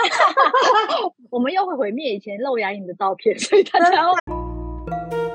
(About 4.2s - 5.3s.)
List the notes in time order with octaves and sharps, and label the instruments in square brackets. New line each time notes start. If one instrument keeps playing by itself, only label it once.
[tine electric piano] A#1 F4 D#5 [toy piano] D#4 B5
[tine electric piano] E3 [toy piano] B4 F5
[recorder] A#4